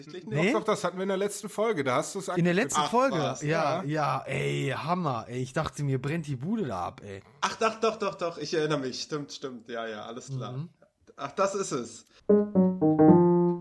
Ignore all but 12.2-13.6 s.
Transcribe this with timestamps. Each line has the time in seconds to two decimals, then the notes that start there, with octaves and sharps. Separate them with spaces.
12.29 G#3
12.55 F#3
12.81 D#3
12.99 D#3
13.08 F3